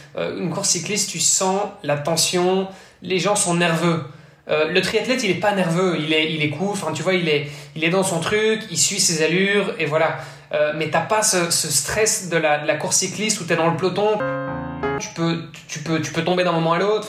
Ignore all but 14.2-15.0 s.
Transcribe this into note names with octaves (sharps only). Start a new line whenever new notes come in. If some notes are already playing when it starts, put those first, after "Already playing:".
Already playing: C#3 C5
E2
C#3 G#4